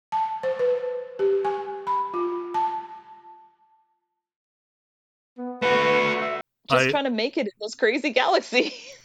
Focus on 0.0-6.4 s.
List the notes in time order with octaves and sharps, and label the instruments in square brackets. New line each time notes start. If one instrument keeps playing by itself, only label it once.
[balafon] A5
C5
B4
G4
G#5
B5
F4
A5
[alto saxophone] B3
[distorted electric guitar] A3 F#4 [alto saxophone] B4
[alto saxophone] E5